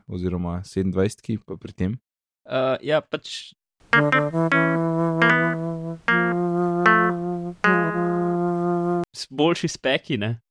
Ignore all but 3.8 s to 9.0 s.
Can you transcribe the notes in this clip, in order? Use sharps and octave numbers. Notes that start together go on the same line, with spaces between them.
D3 A#3
D3 C4
E3
E3 C#4
A#3
B3
F3 A#3
A3
F#3 G#3
F3
E3
F3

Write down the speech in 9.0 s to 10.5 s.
boljši speki, ne.